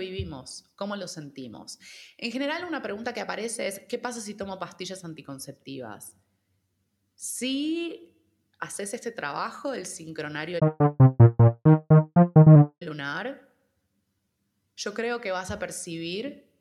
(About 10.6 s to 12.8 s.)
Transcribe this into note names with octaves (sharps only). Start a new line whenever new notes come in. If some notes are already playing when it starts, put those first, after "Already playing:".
D#3
D3
C3
A#2
A#2
D#3
D#3
F3
D#3
D#3
D3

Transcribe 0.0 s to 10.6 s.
vivimos, cómo lo sentimos. En general, una pregunta que aparece es, ¿qué pasa si tomo pastillas anticonceptivas? Si haces este trabajo del sincronario